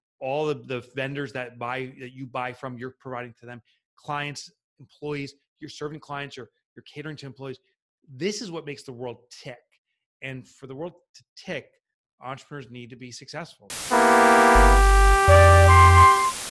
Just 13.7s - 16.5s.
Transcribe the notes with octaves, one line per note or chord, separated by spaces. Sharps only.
A#3 B3 E4 G4
G1
F2 D5
C6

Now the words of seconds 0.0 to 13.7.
all of the vendors that buy that you buy from you're providing to them clients employees you're serving clients you're you're catering to employees this is what makes the world tick. And for the world to tick entrepreneurs need to be successful.